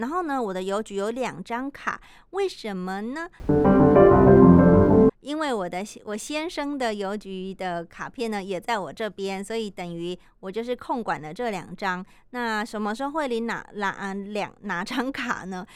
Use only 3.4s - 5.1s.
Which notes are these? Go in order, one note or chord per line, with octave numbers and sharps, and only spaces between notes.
D3
G3 C4 G4
D3
G3 F4 D5
C2
C3 G3 F4 C5
F2
F3 D4 A4 C5
G2
D3 A3 C4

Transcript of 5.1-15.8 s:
因为我的我先生的邮局的卡片呢也在我这边，所以等于我就是控管了这两张。那什么时候会领哪哪两哪张卡呢？